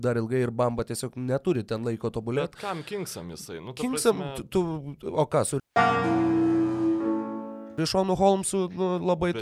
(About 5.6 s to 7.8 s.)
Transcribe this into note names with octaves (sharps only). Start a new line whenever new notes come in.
E1 F#2 A#3 F5 F#5 A5
A2 E4
A3 C#4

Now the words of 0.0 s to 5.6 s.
dar ilgai ir Bamba tiesiog neturi ten laiko tobulėti. Bet kam Kingsam jisai? Nu, Kingsam, prasme... tu, tu, o ką, su